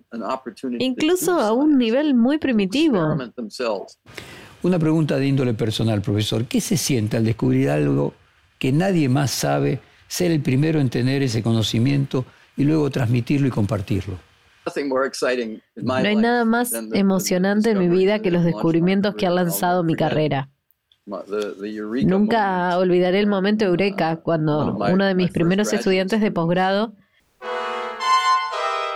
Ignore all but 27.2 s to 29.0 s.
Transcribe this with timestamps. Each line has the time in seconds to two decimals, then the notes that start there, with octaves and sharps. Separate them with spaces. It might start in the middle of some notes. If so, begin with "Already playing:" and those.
27.42 A3 A#3 F#4 G#4 B4
28.01 A#4 F#5 A5 C6
28.52 G4 G#4 A#4 B4 D#5 E5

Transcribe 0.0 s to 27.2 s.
incluso a un nivel muy primitivo. Una pregunta de índole personal, profesor. ¿Qué se siente al descubrir algo que nadie más sabe, ser el primero en tener ese conocimiento? Y luego transmitirlo y compartirlo. No hay nada más emocionante en mi vida que los descubrimientos que ha lanzado mi carrera. Nunca olvidaré el momento eureka cuando uno de mis primeros estudiantes de posgrado